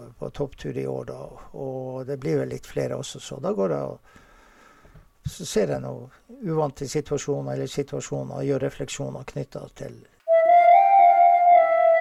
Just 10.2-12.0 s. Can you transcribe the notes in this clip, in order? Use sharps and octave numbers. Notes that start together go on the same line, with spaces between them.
E5
F5
G5
F5
F5
E5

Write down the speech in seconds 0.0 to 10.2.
på topptur i år. da, Og det blir vel litt flere også, så da går jeg og så ser jeg noen uvante situasjoner eller situasjoner og gjør refleksjoner knytta til,